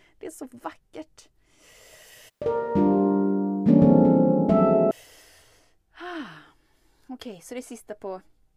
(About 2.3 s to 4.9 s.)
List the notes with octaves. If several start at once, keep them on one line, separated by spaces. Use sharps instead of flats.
A#4 D5
G3 D4 F4
E3 G3 G#3 A#3 C#4 D4
D#3 F3 C4 A4
C4
F#3 G#3 A4 E5